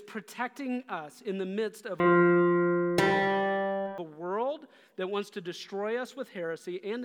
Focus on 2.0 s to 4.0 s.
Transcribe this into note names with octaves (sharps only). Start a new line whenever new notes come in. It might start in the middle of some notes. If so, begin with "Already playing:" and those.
Already playing: F3
G3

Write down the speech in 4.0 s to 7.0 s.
a world that wants to destroy us with heresy and